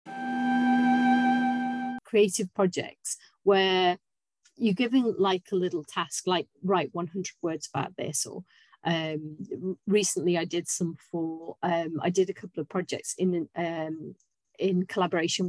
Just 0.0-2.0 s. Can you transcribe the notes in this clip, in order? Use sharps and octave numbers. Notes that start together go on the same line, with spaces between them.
B3 G5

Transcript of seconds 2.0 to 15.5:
creative projects where you're given like a little task, like write 100 words about this, or um, recently I did some for um, I did a couple of projects in um, in collaboration